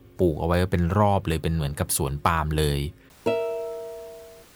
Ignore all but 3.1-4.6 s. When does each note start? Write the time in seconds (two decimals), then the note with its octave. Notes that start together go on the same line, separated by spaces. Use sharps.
3.26 A#4 E5